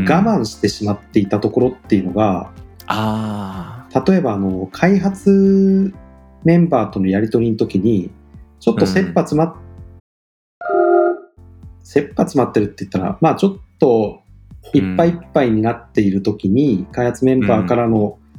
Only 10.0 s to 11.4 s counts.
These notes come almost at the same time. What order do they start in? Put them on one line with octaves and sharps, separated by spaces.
F5 D#5 G4 F4